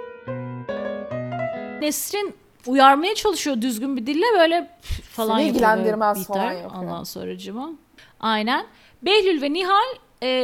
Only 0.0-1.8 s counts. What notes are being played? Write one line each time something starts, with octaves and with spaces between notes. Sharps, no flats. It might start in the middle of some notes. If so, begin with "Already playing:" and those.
Already playing: A#4 B4
B2 C5
G#3 B3 C#5
D5
C#5
B2 D#5
F5
E5
G#3 B3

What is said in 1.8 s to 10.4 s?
Nesrin uyarmaya çalışıyor düzgün bir dille böyle falan Seni ilgilendirmez falan yapıyor. Ondan sonracıma. Aynen. Behlül ve Nihal e,